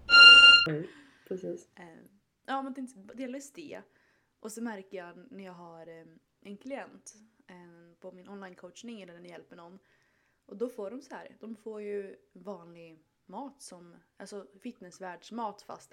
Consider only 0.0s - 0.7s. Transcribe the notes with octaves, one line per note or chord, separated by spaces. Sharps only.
F6